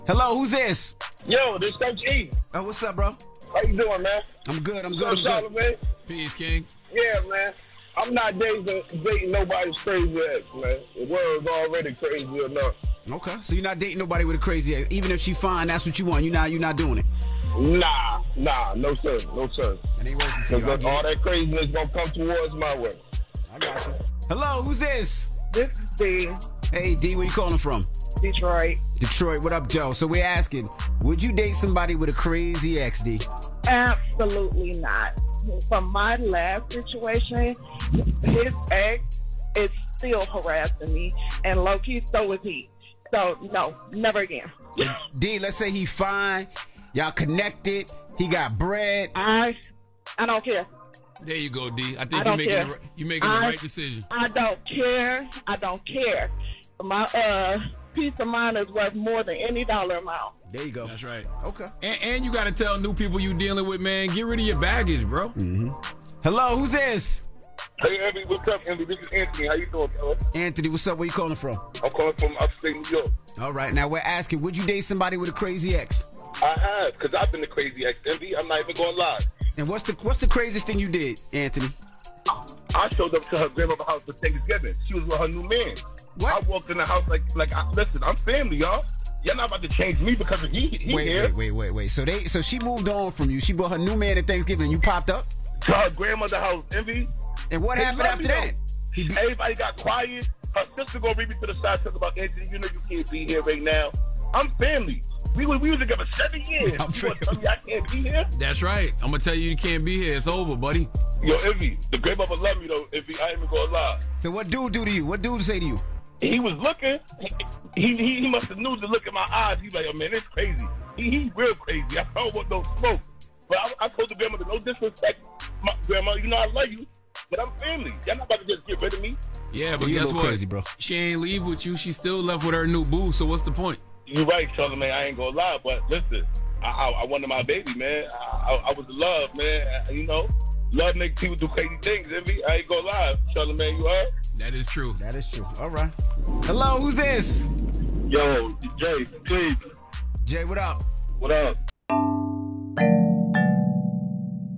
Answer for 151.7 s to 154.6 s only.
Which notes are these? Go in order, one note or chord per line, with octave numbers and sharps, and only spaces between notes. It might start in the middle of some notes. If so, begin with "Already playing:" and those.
G2 C4 D4 E5 A5
D3 F3 F#3 A3 A#4 D5
B2 D3 F#3 G#3